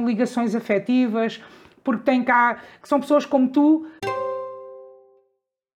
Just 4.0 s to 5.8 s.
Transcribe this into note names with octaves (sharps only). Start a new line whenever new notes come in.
G4 C5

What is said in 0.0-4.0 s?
ligações afetivas, porque têm cá, que são pessoas como tu